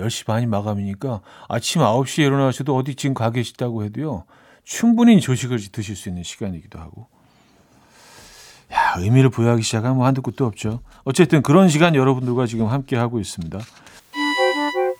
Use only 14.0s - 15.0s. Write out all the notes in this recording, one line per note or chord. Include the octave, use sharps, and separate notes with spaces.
D4 B5
F#4 C5 G5
D4
F#4 C5 G5